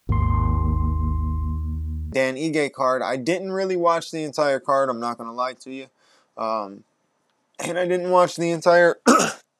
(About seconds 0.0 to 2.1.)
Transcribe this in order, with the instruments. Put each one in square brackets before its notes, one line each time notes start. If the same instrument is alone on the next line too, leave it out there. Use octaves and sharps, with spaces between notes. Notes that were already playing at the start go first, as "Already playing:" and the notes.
[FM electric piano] G#1 C6 [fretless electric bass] D#2